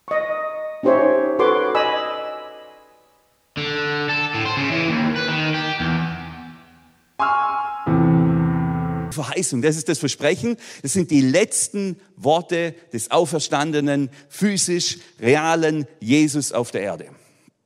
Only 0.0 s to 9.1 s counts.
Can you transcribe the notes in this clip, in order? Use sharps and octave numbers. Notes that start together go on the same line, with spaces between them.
D#5 C#6
C#4 D#4 G4 C5 C#5 E5
F#4 A4 B4 C#5 C6 D6
D5 D#5 G#5 B5 E6
D3
A4
A2
C5
C#3
E3
D#2
B4
D#3
G4
E2
G#5 C6 C#6 E6 F6
E2 A2 C3